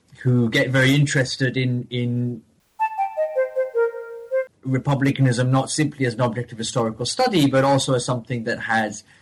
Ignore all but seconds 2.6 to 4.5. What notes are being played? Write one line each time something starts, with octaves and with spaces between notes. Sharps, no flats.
A5
G5
D#5
C5
C5
A#4
C5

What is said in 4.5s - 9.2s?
republicanism not simply as an object of historical study, but also as something that has